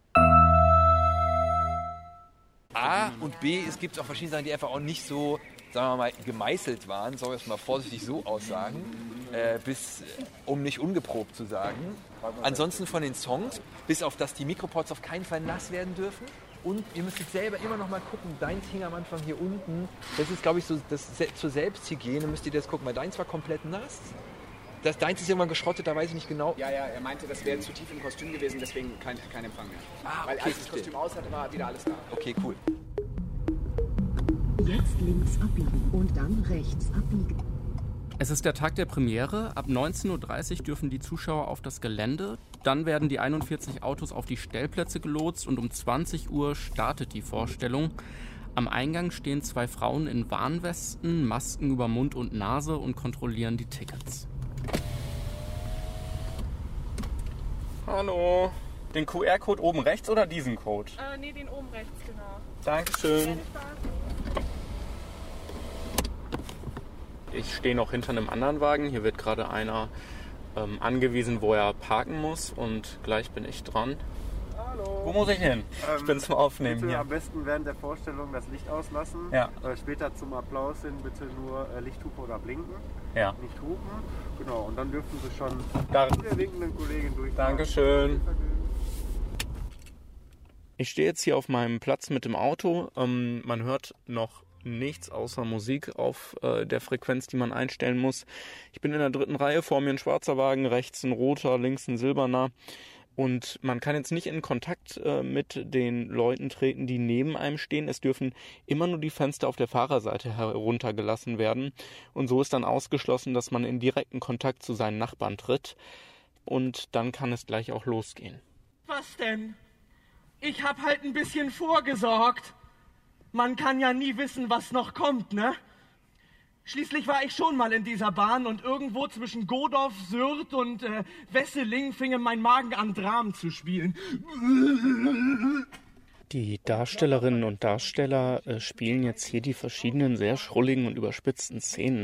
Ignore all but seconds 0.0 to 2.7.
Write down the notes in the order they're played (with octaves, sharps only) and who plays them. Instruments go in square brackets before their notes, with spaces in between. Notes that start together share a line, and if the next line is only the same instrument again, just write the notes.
[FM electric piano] E2 E5 F5 E6